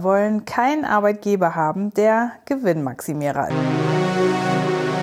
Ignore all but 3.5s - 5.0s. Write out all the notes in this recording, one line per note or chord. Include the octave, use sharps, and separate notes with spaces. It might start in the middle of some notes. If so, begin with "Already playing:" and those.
Already playing: C3 D#3
F#3 F#4
C3 D#3
F#3 F#4